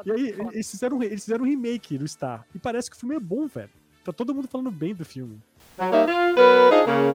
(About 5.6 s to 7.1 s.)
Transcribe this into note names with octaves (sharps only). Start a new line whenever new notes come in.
F#3
G3 A#3 D#4 C#5 E5
F4
F#3 B3 A#4 B4
D4 D#4 F4 G#4 C5 D#5
C#3 A#3